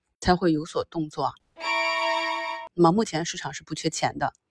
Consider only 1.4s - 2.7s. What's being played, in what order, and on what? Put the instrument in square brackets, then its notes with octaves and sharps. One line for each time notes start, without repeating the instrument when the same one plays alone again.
[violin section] E4 A#5 C#6 D7